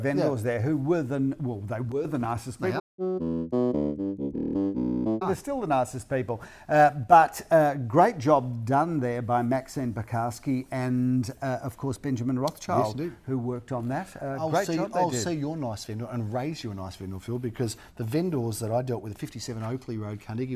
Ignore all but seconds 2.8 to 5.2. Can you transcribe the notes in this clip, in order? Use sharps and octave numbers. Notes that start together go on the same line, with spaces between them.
F#3
E2
B2
D2
G2
C#2
D#1
G2
B1
A2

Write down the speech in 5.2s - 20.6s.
are. They're still the nicest people. Uh, but uh, great job done there by Maxine Bakarski and uh, of course Benjamin Rothschild, indeed. Who worked on that. Uh, I'll, great see, job they I'll see your nice vendor and raise you a nice vendor, Phil, because the vendors that I dealt with at 57 Oakley Road, Carnegie,